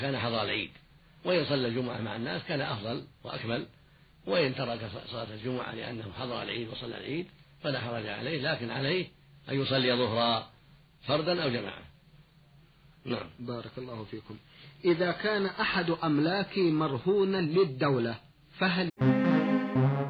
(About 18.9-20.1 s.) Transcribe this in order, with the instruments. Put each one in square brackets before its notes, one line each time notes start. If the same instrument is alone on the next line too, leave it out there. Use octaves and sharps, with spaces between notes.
[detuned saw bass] C3 [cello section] G#3 C4
[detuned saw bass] F3
D#3
C3
C#3